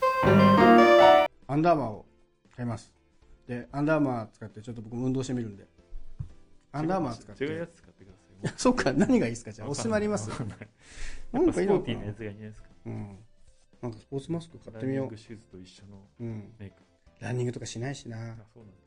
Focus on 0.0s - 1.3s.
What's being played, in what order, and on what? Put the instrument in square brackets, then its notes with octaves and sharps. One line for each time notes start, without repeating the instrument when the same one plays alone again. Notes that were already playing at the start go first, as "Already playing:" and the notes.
[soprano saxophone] C5
[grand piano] G#1 G3
[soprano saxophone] C5
[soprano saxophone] A#3 [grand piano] D#4 F4
[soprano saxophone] D5
[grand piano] E5 F#5 A#5